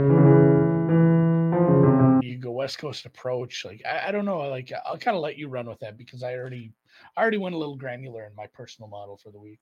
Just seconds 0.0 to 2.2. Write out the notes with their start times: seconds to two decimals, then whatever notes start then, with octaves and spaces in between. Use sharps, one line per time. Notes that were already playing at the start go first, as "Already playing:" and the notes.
Already playing: C#3
0.09 E3
0.18 C#3
0.25 E3
0.89 E3
1.52 F3
1.67 C#3
1.83 C3
1.99 C3